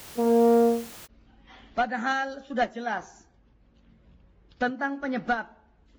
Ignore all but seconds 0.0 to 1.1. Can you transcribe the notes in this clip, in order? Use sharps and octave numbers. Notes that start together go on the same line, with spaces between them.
A#3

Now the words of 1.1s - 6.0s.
Padahal sudah jelas tentang penyebab